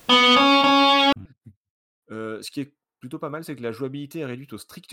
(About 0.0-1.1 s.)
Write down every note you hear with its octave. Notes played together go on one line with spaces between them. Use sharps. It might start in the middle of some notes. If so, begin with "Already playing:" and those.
B3
C#4
C#4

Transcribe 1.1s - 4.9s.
Mm. Euh, ce qui est plutôt pas mal, c'est que la jouabilité est réduite au strict